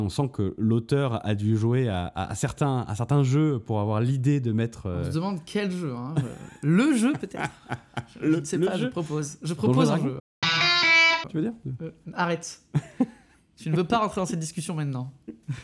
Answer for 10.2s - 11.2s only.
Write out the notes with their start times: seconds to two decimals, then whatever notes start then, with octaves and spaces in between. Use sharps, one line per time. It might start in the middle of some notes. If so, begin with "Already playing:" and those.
10.43 E3
10.61 F4
10.83 E4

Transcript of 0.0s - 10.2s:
on sent que l'auteur a dû jouer à, à- à certains, à certains jeux pour avoir l'idée de mettre... On euh, se demande quel jeu. hein. Je- Le jeu, peut-être. Je ne sais pas, je propose. Je propose un jeu.